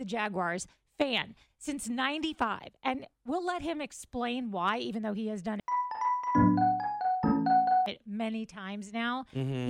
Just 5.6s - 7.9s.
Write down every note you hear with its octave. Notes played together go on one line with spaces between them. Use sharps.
B5
A5
B5
B5
A2 F#3 B3 D4 B5
F#5
G#5
F#5
E3 A3 C#4 A5
F#5
F#5